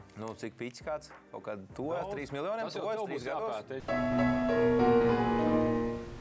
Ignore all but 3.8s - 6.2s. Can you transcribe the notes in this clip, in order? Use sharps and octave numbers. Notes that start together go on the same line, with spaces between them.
B2 C#5 E5
B2
C#5 E5
B2
A#4 C#5
B2
A#2 F#4 A#4
A#2
G#4 B4
A#2
D#4
A#2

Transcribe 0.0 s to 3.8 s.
nu. Nu, cik pīķis kāds? Kaut kādā tuvojas trīs miljoniem, Tas jau būs jāpēta.